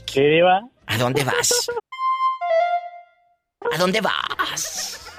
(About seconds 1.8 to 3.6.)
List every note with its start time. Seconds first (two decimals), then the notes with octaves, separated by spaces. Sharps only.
1.92 C6
2.41 F5
2.50 E5
2.60 F5